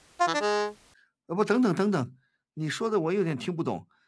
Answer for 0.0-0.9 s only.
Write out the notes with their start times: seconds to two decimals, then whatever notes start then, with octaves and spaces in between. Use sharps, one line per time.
0.21 F4
0.27 E3
0.34 D4
0.41 G#3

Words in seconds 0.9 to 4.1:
呃，不，等等等等，你说的我有点听不懂。